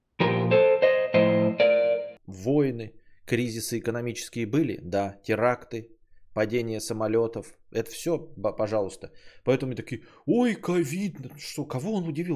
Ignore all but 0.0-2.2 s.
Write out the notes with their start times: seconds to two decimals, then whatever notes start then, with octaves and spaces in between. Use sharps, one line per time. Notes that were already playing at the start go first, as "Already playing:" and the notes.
0.20 A#2 F3 G4 A#4
0.51 A4 C5
0.82 C5 D#5
1.14 A2 F3 C5 D#5
1.60 A#4 D5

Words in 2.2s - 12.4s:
Войны, кризисы экономические были? Да. Теракты, падение самолетов. Это все, пожалуйста. Поэтому такие, ой, ковид. Что, кого он удивил?